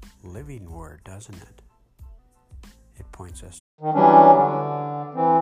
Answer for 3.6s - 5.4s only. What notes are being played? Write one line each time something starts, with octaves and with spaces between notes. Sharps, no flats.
D#3
E3 F#3 G3 C#4 D4
D3
E3 C4